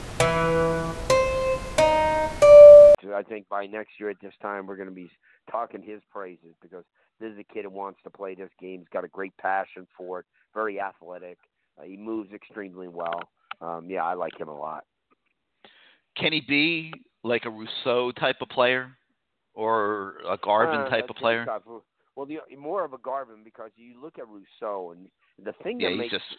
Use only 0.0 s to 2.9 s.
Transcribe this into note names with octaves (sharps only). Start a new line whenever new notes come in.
E3
C5
D#4
D5